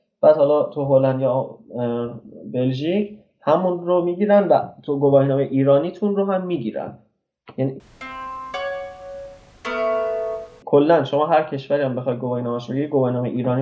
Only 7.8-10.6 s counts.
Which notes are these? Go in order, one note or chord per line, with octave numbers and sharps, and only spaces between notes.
C4
C#5 F#5 D6
A3 B3 A#4